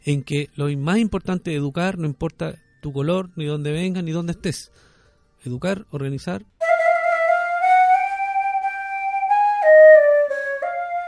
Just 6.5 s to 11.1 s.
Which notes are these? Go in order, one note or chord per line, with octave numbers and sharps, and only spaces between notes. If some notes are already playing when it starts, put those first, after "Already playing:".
E5
F5
E5
F5
E5
F5
E5
F5
F#5
G5
G5
G#5
D#5
D5
C#5
F5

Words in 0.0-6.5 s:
en que lo más importante es educar, no importa tu color, ni dónde vengas, ni dónde estés. Educar, organizar,